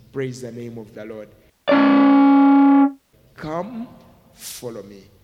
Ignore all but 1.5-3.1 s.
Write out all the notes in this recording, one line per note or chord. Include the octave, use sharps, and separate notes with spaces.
C#4 D5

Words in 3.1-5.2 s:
Come, follow me.